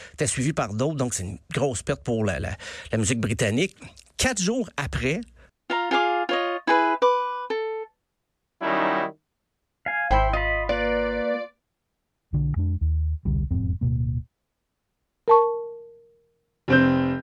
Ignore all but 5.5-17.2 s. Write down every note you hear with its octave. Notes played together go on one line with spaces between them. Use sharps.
F4 F5 A#5
F4 G#4 F5 D6
F4 C#5 D#5
E4 G#4 B4
B4 D6
A4
D#3 F#3 G3 C#4 D#4 E4
F5 G#5
G#1 E4 C5 G5 B5 C6
F4 D#5 B5
A#3 F4 B4 D5
B1 D3
F2 G#3 D4
D#2
E1 C2 D3 G3
E1 F2 G#2 C4
D1 E2 B2 A#3
A#4 A5 C#6
F1 C4 G6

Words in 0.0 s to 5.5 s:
Était suivi par d'autres, donc c'est une grosse perte pour la, la, la musique britannique. Quatre jours après,